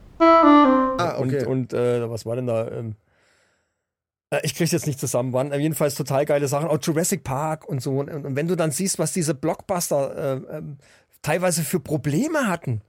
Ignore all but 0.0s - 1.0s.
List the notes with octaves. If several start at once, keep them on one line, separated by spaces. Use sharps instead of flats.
E4
D4
C4